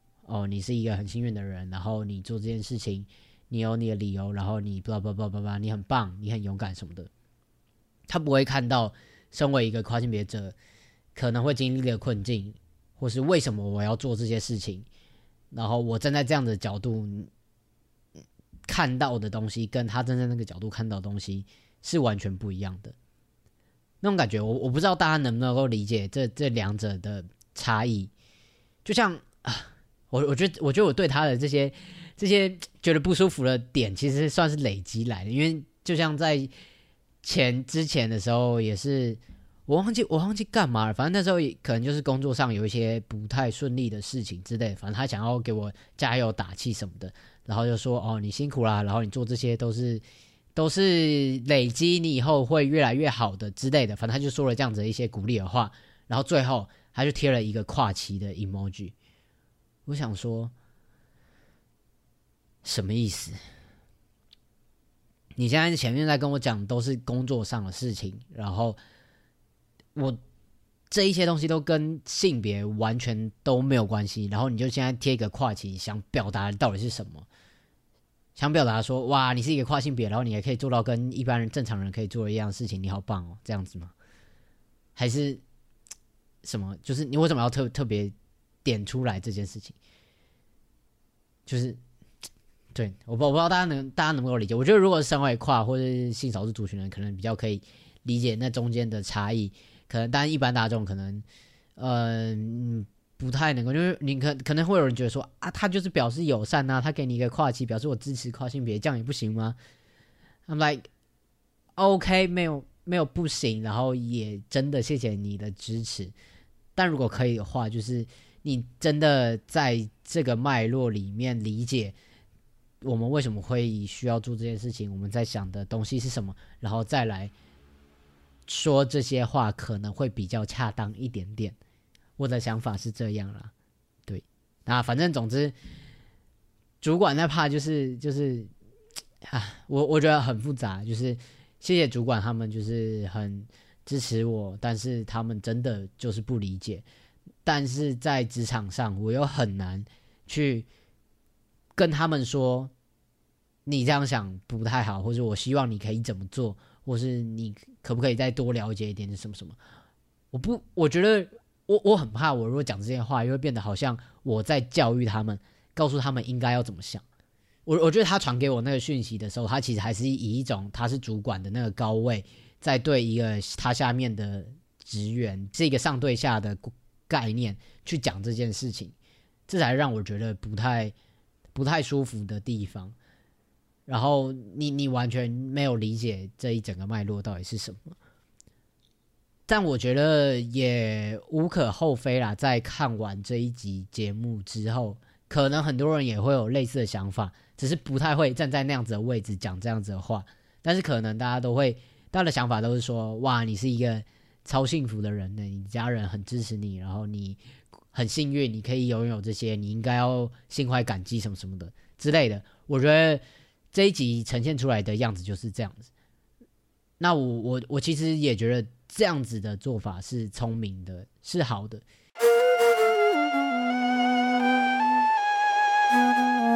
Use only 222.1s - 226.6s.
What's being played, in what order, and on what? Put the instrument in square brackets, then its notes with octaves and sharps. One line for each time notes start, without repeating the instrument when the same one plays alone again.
[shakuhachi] A#4 [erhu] F5
[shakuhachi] B4
A#4
A4
G#4
D4
C#4
B3
[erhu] F#5
G5
A5
G#5
[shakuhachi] B3
B3
A#3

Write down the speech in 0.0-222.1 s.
：“哦，你是一个很幸运的人，然后你做这件事情，你有你的理由，然后你不不不不不，你很棒，你很勇敢什么的。”他不会看到身为一个跨性别者可能会经历的困境。或是为什么我要做这些事情？然后我站在这样的角度看到的东西，跟他站在那个角度看到的东西是完全不一样的。那种感觉，我我不知道大家能不能够理解这这两者的差异。就像啊，我我觉得，我觉得我对他的这些这些觉得不舒服的点，其实算是累积来的。因为就像在前之前的时候，也是。我忘记我忘记干嘛了，反正那时候可能就是工作上有一些不太顺利的事情之类，反正他想要给我加油打气什么的，然后就说哦你辛苦啦，然后你做这些都是都是累积你以后会越来越好的之类的，反正他就说了这样子的一些鼓励的话，然后最后他就贴了一个跨旗的 emoji，我想说什么意思？你现在前面在跟我讲都是工作上的事情，然后我这一些东西都跟性别完全都没有关系，然后你就现在贴一个跨旗，想表达到底是什么？想表达说，哇，你是一个跨性别，然后你也可以做到跟一般人正常人可以做的一样事情，你好棒哦，这样子吗？还是什么？就是你为什么要特特别点出来这件事情？就是。对，我不我不知道大家能大家能够理解？我觉得如果是身为跨或者是性少数族群人，可能比较可以理解那中间的差异。可能，但一般大众可能，嗯，不太能够，就是你可可能会有人觉得说啊，他就是表示友善呐，他给你一个跨期，表示我支持跨性别，这样也不行吗？I'm like OK，没有没有不行，然后也真的谢谢你的支持。但如果可以的话，就是你真的在这个脉络里面理解。我们为什么会需要做这件事情？我们在想的东西是什么？然后再来说这些话，可能会比较恰当一点点。我的想法是这样啦，对。那反正总之，主管那怕就是就是啊，我我觉得很复杂。就是谢谢主管，他们就是很支持我，但是他们真的就是不理解。但是在职场上，我又很难去。跟他们说，你这样想不太好，或者我希望你可以怎么做，或是你可不可以再多了解一点什么什么？我不，我觉得我我很怕，我如果讲这些话，又会变得好像我在教育他们，告诉他们应该要怎么想。我我觉得他传给我那个讯息的时候，他其实还是以一种他是主管的那个高位，在对一个他下面的职员，是一个上对下的概念去讲这件事情，这才让我觉得不太。不太舒服的地方，然后你你完全没有理解这一整个脉络到底是什么，但我觉得也无可厚非啦。在看完这一集节目之后，可能很多人也会有类似的想法，只是不太会站在那样子的位置讲这样子的话。但是可能大家都会，大家的想法都是说：哇，你是一个超幸福的人呢，你家人很支持你，然后你。很幸运，你可以拥有这些，你应该要心怀感激，什么什么的之类的。我觉得这一集呈现出来的样子就是这样子。那我我我其实也觉得这样子的做法是聪明的，是好的。